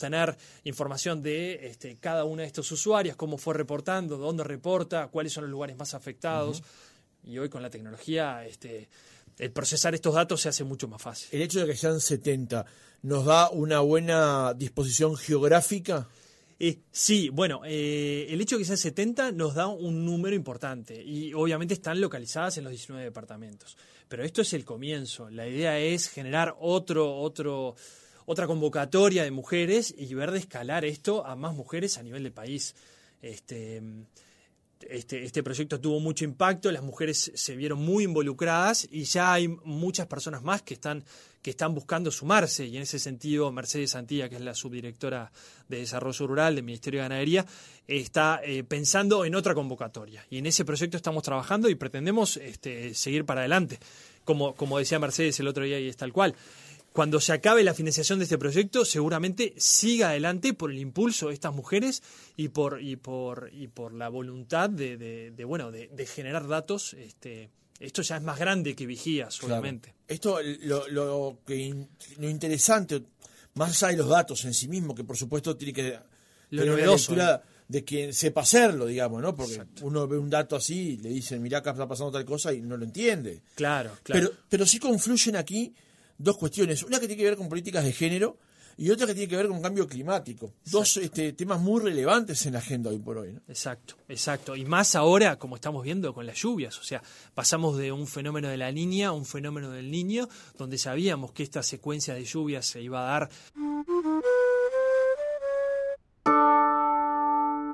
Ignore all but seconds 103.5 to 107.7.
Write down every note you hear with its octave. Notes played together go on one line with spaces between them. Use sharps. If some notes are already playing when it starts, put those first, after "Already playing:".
D4
F4
D#4
B4
C5
D5
C#5
D4 A4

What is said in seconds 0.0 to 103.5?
tener información de este, cada una de estos usuarios, cómo fue reportando, dónde reporta, cuáles son los lugares más afectados. Y hoy con la tecnología, este, el procesar estos datos se hace mucho más fácil. ¿El hecho de que sean 70 nos da una buena disposición geográfica? Eh, sí, bueno, eh, el hecho de que sean 70 nos da un número importante y obviamente están localizadas en los 19 departamentos. Pero esto es el comienzo. La idea es generar otro, otro, otra convocatoria de mujeres y ver de escalar esto a más mujeres a nivel de país. Este, este, este, proyecto tuvo mucho impacto, las mujeres se vieron muy involucradas y ya hay muchas personas más que están, que están buscando sumarse. Y en ese sentido Mercedes Santilla, que es la subdirectora de Desarrollo Rural del Ministerio de Ganadería, está eh, pensando en otra convocatoria. Y en ese proyecto estamos trabajando y pretendemos este, seguir para adelante. Como, como decía Mercedes el otro día y es tal cual cuando se acabe la financiación de este proyecto, seguramente siga adelante por el impulso de estas mujeres y por, y por, y por la voluntad de, de, bueno, de, generar datos. Este, esto ya es más grande que vigías, obviamente. Esto, lo, lo, que, lo interesante, más allá de los datos en sí mismo, que por supuesto tiene que lo tener novedoso, ¿eh? de quien sepa hacerlo, digamos, ¿no? Porque uno ve un dato así, le dicen, mirá, acá está pasando tal cosa y no lo entiende. Claro, claro. Pero, pero sí confluyen aquí dos cuestiones. Una que tiene que ver con políticas de género y otra que tiene que ver con cambio climático. Dos este, temas muy relevantes en la agenda hoy por hoy. Exacto, exacto. Y más ahora, como estamos viendo con las lluvias. O sea, pasamos de un fenómeno de la niña a un fenómeno del niño, donde sabíamos que esta secuencia de lluvias se iba a dar